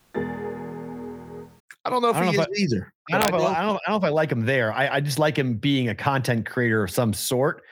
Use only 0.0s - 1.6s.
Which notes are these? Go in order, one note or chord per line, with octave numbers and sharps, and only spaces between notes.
E2 B2 G#3 G#4 A#4 A6